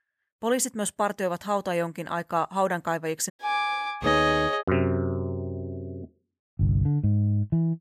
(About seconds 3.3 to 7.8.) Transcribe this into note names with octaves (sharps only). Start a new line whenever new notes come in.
G#5 D6
D#2 B3 D#4 G#4 C#5 D#5
F#2 C3
G1 C2
D3
G#2
E3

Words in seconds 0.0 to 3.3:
Poliisit myös partioivat hautaa jonkin aikaa haudankaivajiksi